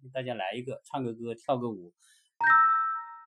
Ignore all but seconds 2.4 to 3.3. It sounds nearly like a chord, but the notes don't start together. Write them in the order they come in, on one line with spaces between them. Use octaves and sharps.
A#5 G6 A#6 E6